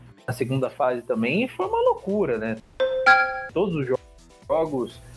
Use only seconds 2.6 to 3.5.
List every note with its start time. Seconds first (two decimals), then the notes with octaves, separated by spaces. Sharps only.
2.80 C5
3.06 G5 F6 G#6